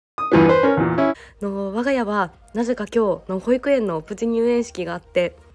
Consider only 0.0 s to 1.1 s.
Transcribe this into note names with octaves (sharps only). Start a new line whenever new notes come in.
D#6
E2 G2 E3 F3 B3
B4 C5
C#4 A#4
E2 A#2
C#4 E4